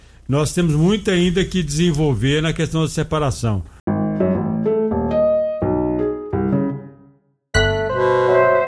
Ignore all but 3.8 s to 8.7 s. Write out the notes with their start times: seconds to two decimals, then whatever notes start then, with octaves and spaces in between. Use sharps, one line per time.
3.87 G#1
4.20 F#2
4.35 A1
4.66 A3
4.91 D#1
5.11 D#5
5.62 B1
5.99 G#4
6.33 C2
6.52 C#3
7.54 G1 A3 F#6 B6
7.89 B2 C5
8.28 F#3 C5 E5